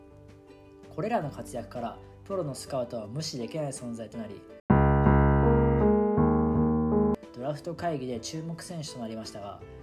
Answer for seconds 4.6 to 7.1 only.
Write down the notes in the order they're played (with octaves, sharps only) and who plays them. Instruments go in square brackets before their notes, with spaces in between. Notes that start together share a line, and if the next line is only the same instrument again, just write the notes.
[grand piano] C#2
C#2
A#3
G#3
D#2
D#2
G#3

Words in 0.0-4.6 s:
これらの活躍からプロのスカウトは無視できない存在となり